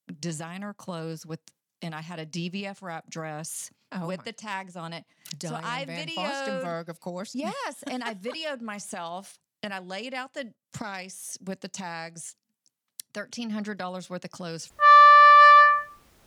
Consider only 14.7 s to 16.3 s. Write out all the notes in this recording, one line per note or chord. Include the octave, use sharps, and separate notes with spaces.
D5